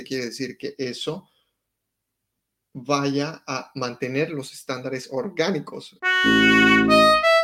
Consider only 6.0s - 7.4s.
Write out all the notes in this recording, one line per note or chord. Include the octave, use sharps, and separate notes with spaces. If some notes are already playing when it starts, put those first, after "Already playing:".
F#4
A1
D#5
E5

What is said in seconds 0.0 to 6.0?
quiere decir que eso vaya a mantener los estándares orgánicos.